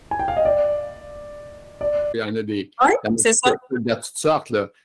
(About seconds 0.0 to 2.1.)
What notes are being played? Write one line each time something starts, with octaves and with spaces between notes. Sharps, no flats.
G#5
G5
F5
D#5
D5
D5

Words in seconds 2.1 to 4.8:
Il y en a des. Oui, c'est ça. De toutes sortes, là.